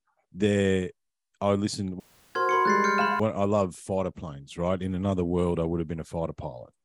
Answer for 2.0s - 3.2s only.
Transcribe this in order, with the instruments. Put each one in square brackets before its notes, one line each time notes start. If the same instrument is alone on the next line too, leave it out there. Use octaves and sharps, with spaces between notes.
[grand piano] F#4 A#4 C5 [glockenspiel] C6 F6 G#6
[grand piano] F#4 A#4 [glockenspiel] B5 C6 C#7
[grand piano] G3 G#3 [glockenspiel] F#6 A6 C7
[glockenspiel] F6 G6 C#7
[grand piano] G#3 F5 E7 [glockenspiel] B5 F6